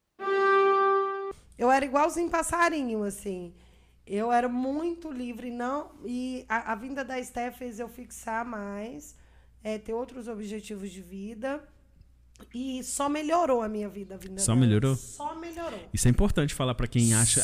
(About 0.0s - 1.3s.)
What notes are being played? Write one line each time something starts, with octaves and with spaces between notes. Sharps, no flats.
G4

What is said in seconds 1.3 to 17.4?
Eu era igualzinho passarinho, assim. Eu era muito livre, não. E a, a vinda da Esté fez eu fixar mais, é, ter outros objetivos de vida. E só melhorou a minha vida a vinda Só dela. melhorou? Só melhorou. Isso é importante falar pra quem acha.